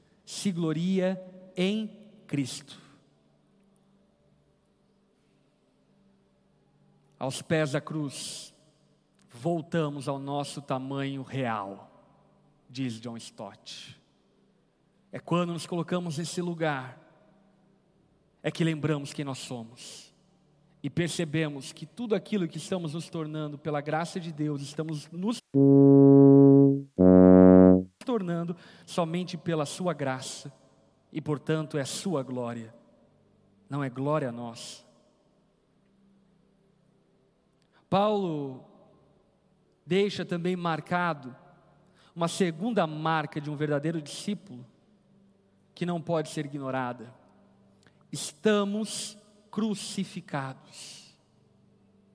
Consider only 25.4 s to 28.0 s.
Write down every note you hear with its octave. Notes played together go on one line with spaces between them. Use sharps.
C#3
F#2